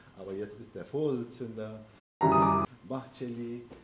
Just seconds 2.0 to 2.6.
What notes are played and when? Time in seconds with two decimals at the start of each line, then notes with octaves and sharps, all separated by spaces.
2.21 F#2 C#3 E3 G3 A#5
2.32 D#6
2.42 D6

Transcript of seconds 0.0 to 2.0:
aber jetzt ist der Vorsitzende